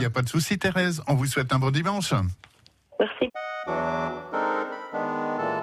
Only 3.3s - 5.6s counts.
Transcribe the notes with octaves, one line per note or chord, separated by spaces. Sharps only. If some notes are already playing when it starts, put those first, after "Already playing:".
D#5 F#5
E2 E3 F#3 D4 F#4 D6
G#3 C4 D4 D#4 A4 A#4
B5
D#3 G#3 B3 D4
A#2 E3 G#3 A4 A5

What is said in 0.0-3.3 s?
n'y a pas de souci, Thérèse. On vous souhaite un bon dimanche. Merci,